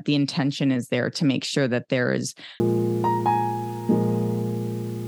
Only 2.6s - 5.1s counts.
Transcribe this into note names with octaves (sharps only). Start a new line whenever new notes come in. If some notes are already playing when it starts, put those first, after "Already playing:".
Already playing: A#2 F3 G#3
A#5
G#5 A#5
A#2 F3 G#3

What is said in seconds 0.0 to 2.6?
the intention is there to make sure that there is